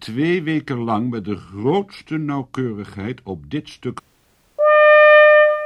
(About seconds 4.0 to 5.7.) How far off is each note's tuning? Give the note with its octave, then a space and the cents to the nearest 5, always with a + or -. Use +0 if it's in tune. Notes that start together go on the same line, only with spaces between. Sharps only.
D5 +45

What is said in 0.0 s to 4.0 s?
twee weken lang met de grootste nauwkeurigheid op dit stuk